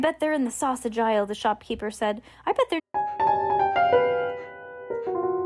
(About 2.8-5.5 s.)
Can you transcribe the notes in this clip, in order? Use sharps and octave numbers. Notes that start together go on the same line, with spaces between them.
G#5
A5
G#5
G#5
G5
F5
B4
A#4
F#4
F4
F#4